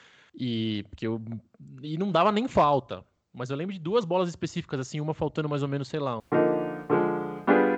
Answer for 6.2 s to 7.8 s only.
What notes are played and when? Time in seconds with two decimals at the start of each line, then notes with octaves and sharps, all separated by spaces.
6.32 D3 F3 A#3 D#4
6.90 D3 F3 G#3
7.47 G3 B3 D4 F4 G#4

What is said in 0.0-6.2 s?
E, porque eu, e não dava nem falta. Mas eu lembro de duas bolas específicas, assim, uma faltando mais ou menos, sei lá,